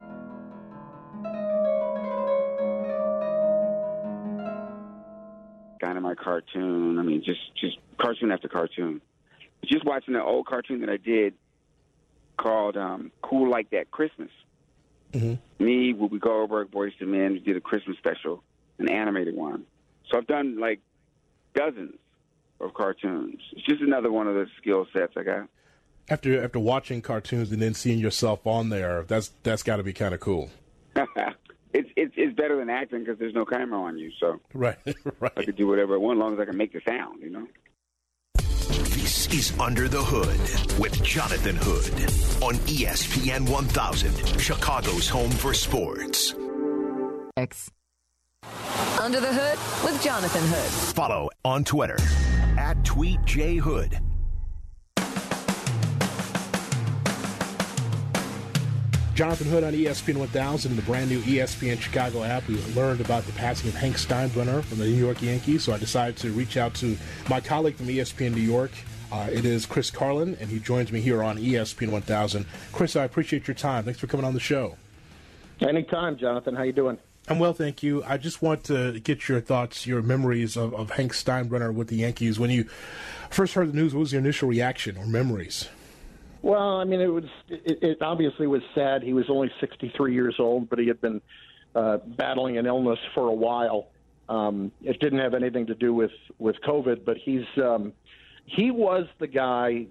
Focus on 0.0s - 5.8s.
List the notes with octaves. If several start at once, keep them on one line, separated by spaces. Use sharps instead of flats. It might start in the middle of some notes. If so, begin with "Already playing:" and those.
Already playing: E2 G#3 F5
B2
E2
E2
D3
D3
G#3
E5
G#3 D#5
G#3 D5
C#5
F3
B4
G#3 C#5
C5
B4
G#2 C5
C#5
F3
G#2 C#5
G#3 D#5
D5
G#2
E3 D#5
G#2
G#3
E3
G#2
G#3
F5
A#2 E5
A#2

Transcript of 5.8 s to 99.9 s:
Dynamite cartoon. I mean, just just cartoon after cartoon. Just watching the old cartoon that I did called um, "Cool Like That Christmas." Mm-hmm. Me, Whoopi Goldberg, Boyz II Men, we did a Christmas special, an animated one. So I've done like dozens of cartoons. It's just another one of the skill sets I got after after watching cartoons and then seeing yourself on there, that's that's got to be kind of cool. it's it's it's better than acting because there's no camera on you, so right, right. I could do whatever I want as long as I can make the sound, you know. This is Under the Hood with Jonathan Hood on ESPN 1000, Chicago's home for sports. X. Under the Hood with Jonathan Hood. Follow on Twitter at Tweet Jonathan Hood on ESPN 1000 the brand new ESPN Chicago app. We learned about the passing of Hank Steinbrenner from the New York Yankees, so I decided to reach out to my colleague from ESPN New York. Uh, it is Chris Carlin, and he joins me here on ESPN 1000. Chris, I appreciate your time. Thanks for coming on the show. Anytime, Jonathan. How you doing? I'm well, thank you. I just want to get your thoughts, your memories of, of Hank Steinbrenner with the Yankees. When you first heard the news, what was your initial reaction or memories? Well, I mean, it was it, it obviously was sad. He was only 63 years old, but he had been uh, battling an illness for a while. Um, it didn't have anything to do with with COVID, but he's um, he was the guy,